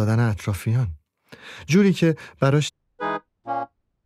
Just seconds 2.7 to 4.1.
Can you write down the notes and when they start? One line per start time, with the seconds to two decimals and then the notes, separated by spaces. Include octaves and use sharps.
3.00 E3 G#3 D#4 G#4 B4
3.46 A#2 A#3 C#4